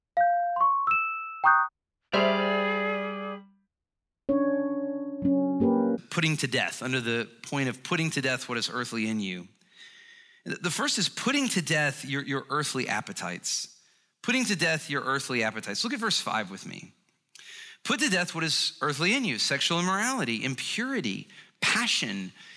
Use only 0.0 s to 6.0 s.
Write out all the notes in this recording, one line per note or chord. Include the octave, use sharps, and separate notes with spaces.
F5 G6
C6 C#6
E6 E7
G5 A#5 C#6 D#6 F#6 G6
G3 G#4 C5 D5 E5 F6
C#4 D4 C#5
F#3 C#4
A#3 G4 A#4 B4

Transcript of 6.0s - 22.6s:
putting to death, under the point of putting to death what is earthly in you. The first is putting to death your, your earthly appetites. Putting to death your earthly appetites. Look at verse 5 with me. Put to death what is earthly in you sexual immorality, impurity, passion,